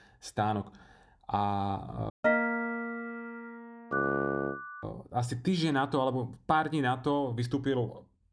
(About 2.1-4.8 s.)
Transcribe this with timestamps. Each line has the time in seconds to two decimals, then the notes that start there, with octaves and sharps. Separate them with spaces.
2.24 A#3 D#5 F6 B6
3.91 C#2 D6 F#6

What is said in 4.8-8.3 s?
asi týždeň na to, alebo pár dní na to vystúpil